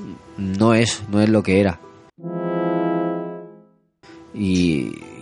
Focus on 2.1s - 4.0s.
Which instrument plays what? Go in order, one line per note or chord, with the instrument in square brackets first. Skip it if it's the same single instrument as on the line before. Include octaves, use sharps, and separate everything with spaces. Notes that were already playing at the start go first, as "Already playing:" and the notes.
[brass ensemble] E3 F3 G#3 C4 E4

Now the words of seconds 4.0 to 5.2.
Y